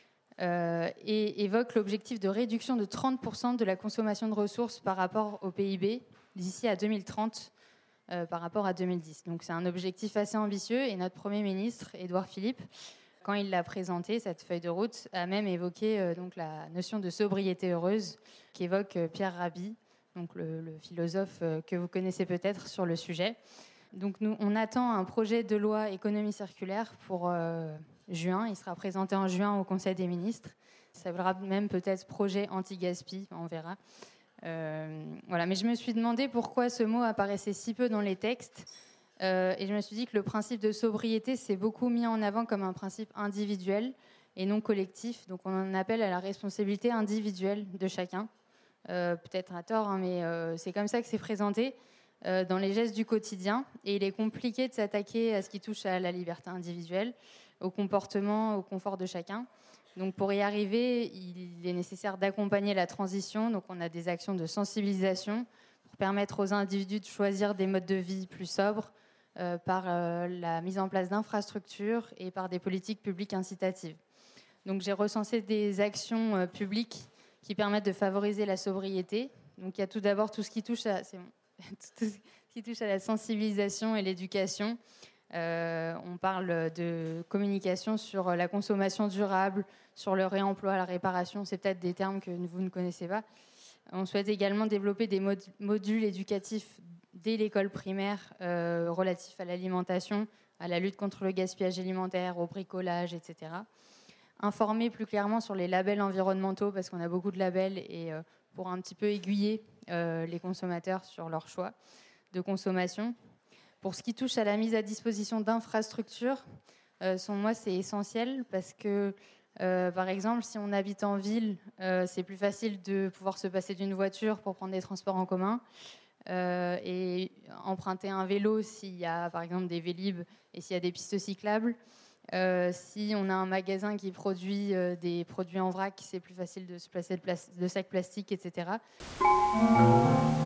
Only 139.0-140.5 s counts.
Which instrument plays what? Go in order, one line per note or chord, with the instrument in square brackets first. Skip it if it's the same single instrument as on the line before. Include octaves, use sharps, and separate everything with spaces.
[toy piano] F#4 G#5
[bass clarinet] A3 [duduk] A#3
[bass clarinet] A#2 [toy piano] B4 G#5
[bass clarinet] C3
[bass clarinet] D#3 [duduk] C4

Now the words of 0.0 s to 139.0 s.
et évoque l'objectif de réduction de 30% de la consommation de ressources par rapport au PIB d'ici à 2030 par rapport à 2010. Donc c'est un objectif assez ambitieux et notre Premier ministre, Édouard Philippe, quand il l'a présenté, cette feuille de route, a même évoqué euh, donc, la notion de sobriété heureuse qu'évoque euh, Pierre Rabhi, donc le, philosophe euh, que vous connaissez peut-être sur le sujet. Donc nous, on attend un projet de loi économie circulaire pour juin. Il sera présenté en juin au Conseil des ministres. Ça s'appellera même peut-être projet anti-gaspi, on verra. voilà. Mais je me suis demandé pourquoi ce mot apparaissait si peu dans les textes. Euh, et je me suis dit que le principe de sobriété s'est beaucoup mis en avant comme un principe individuel et non collectif. Donc on en appelle à la responsabilité individuelle de chacun. Euh, peut-être à tort, hein, mais euh, c'est comme ça que c'est présenté dans les gestes du quotidien. Et il est compliqué de s'attaquer à ce qui touche à la liberté individuelle, au comportement, au confort de chacun. Donc pour y arriver, il est nécessaire d'accompagner la transition. Donc on a des actions de sensibilisation pour permettre aux individus de choisir des modes de vie plus sobres, par la mise en place d'infrastructures et par des politiques publiques incitatives. Donc j'ai recensé des actions publiques qui permettent de favoriser la sobriété. Donc il y a tout d'abord tout ce qui touche à, tout ce qui touche à la sensibilisation et l'éducation. Euh, on parle de communication sur la consommation durable, sur le réemploi, la réparation. C'est peut-être des termes que vous ne connaissez pas. On souhaite également développer des modules éducatifs dès l'école primaire euh, relatifs à l'alimentation, à la lutte contre le gaspillage alimentaire, au bricolage, etc. Informer plus clairement sur les labels environnementaux, parce qu'on a beaucoup de labels, et euh, pour un petit peu aiguiller les consommateurs sur leur choix de consommation. Pour ce qui touche à la mise à disposition d'infrastructures, euh, selon moi, c'est essentiel parce que, euh, par exemple, si on habite en ville, euh, c'est plus facile de pouvoir se passer d'une voiture pour prendre des transports en commun. Et emprunter un vélo s'il y a par exemple des vélib et s'il y a des pistes cyclables. si on a un magasin qui produit des produits en vrac, c'est plus facile de se placer de, sacs plastiques, etc.